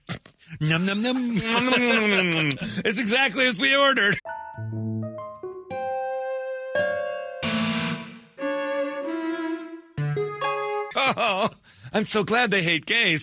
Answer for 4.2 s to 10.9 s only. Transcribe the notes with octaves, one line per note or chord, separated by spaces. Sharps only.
E5 A5 A#5 F#6
A2
A2 A3
D#5
C6
F#4
C5 G5
C#5 D5 F5
E3 F#3 A3 A#3
D4 C#5
E4 F4
D3
G#4
C#5 G#5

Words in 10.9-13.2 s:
Oh, I'm so glad they hate gays.